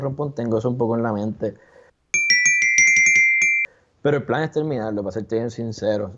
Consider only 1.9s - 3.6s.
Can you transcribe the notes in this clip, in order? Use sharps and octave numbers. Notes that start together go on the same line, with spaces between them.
D7
B6
D7
C7
C7
D7
C7
D7
C7
D7